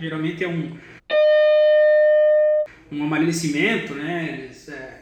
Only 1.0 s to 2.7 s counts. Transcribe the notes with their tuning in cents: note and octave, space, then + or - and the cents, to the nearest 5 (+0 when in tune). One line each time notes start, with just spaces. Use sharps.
D#5 -40